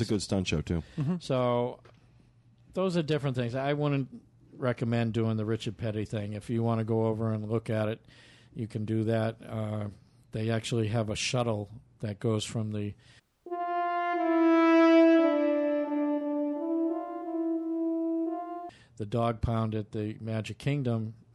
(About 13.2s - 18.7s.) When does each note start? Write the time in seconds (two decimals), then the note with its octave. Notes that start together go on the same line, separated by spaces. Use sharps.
13.48 F4
14.16 E4
15.19 D4
15.87 D4
16.21 D4
16.56 E4
16.90 F4
17.24 E4
17.58 E4
18.26 F4